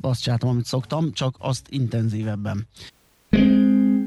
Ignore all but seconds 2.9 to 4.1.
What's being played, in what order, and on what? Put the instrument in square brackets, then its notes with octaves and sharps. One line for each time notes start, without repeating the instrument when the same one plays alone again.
[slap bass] G#3 A3 C4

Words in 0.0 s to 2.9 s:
Azt csináltam, amit szoktam, csak azt intenzívebben.